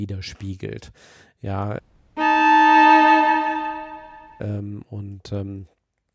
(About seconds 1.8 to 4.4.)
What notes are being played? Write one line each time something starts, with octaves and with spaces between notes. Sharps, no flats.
D#4 A5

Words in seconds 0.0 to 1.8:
widerspiegelt. Ja,